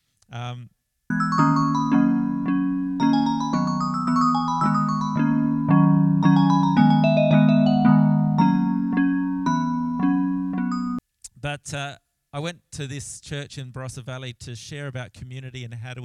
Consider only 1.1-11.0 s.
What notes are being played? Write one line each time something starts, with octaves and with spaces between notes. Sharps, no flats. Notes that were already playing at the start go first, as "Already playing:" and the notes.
Already playing: E3 G#3 B3 F#6 G#6
E6
C#6
D#3 A#3 C#4 D#6
C#6
B5
D#3 F#3 A#3 C#4
F#3 C#4
D#3 A#3 C#4 A#5
G#5
A#5
B5
D#3 F#3 B3 C#6
C#6
D#6
E6
E3 B3 E6
C#6
D#6
G#5
B5
D#3 G#3 B3 E6
D#6
C#6
B5
D#3 A#3 C#4
D#3 F#3 C#4
D#3 F#3 C#4 A#5
G#5
B5
A#5
D#3 G#3 B3 G#5
G#5
E5
D#5
D#3 G#3 B3 D#5
E5
F#5
D#3 G#3 B3
F#3 A#3 C#4 A#5
F#3 C#4
E3 B3 B5
F#3 C#4
F#3 B3
D#6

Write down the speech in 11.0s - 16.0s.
but uh, I went to this church in Barossa Valley to share about community and how to